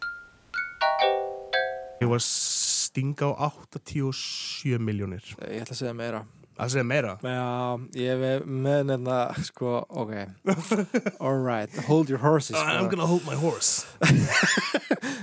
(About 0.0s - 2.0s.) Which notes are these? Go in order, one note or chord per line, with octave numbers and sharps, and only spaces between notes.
F6
F6 F#6 C#7
D#5 E5 G5 A#5 C#6 F#6
G4 B4 C5 D#5 F#5 G5
C5 E5 F#5 G6 G#6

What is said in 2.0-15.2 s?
Eða stinga á 87 miljónir ég ætla að segja meira. Það segja meira? Já, ég er með nefna, sko, ok. Alright, hold your horses sko. I'm gonna hold my horse.